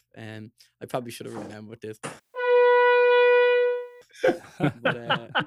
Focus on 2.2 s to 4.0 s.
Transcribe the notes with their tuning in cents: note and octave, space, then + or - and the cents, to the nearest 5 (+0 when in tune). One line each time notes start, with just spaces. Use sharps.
B4 -15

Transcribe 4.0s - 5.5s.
but uh,